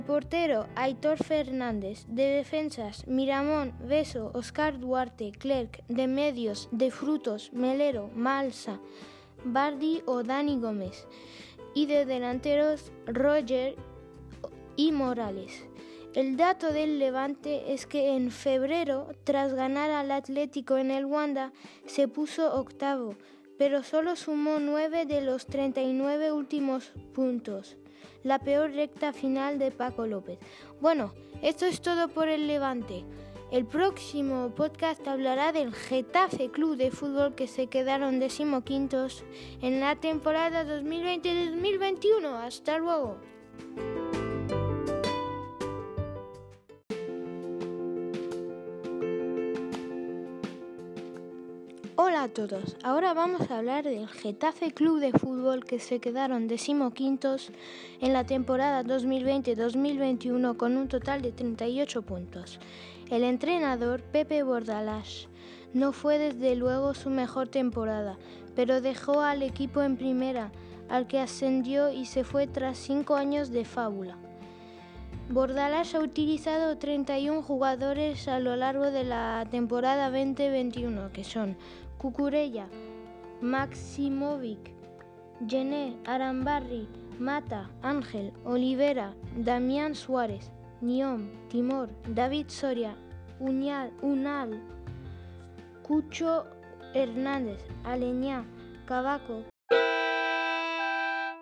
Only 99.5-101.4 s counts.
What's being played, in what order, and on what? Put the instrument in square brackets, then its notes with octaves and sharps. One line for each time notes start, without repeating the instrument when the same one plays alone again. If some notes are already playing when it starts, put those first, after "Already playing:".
[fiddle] E4 [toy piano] A#4 C5 [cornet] G5
[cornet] G5